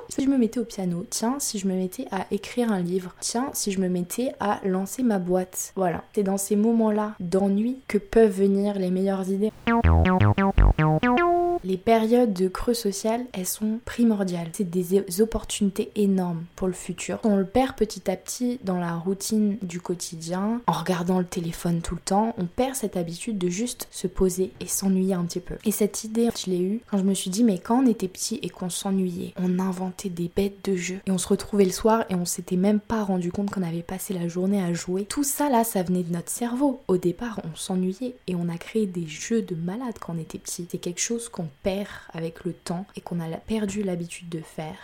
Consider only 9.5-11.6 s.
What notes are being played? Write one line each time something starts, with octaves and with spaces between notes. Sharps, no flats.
A#3
E2
F#3
G#2
G3
G1
D#3
B3
F4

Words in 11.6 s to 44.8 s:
Les périodes de creux social, elles sont primordiales. C'est des opportunités énormes pour le futur. On le perd petit à petit dans la routine du quotidien, en regardant le téléphone tout le temps, on perd cette habitude de juste se poser et s'ennuyer un petit peu. Et cette idée, je l'ai eue quand je me suis dit, mais quand on était petit et qu'on s'ennuyait, on inventait des bêtes de jeu et on se retrouvait le soir et on s'était même pas rendu compte qu'on avait passé la journée à jouer. Tout ça là, ça venait de notre cerveau. Au départ, on s'ennuyait et on a créé des jeux de malades quand on était petit. C'est quelque chose qu'on perd avec le temps et qu'on a perdu l'habitude de faire.